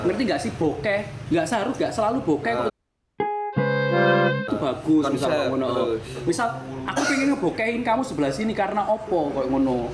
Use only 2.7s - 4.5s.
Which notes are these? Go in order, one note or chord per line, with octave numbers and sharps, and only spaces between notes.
G#4
C#3 G#3 B4 C5
G3 F4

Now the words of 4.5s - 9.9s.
itu bagus misal Konsep, kok ngono. misal aku pengen ngebokehin kamu sebelah sini karena opo kok ngono.